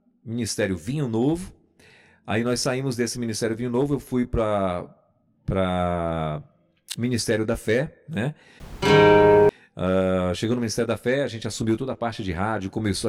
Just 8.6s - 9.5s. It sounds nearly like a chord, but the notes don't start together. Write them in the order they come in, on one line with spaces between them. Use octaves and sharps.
G3 G#2 D#3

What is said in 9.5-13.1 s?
Uh, chegou no Ministério da Fé, a gente assumiu toda a parte de rádio, começou.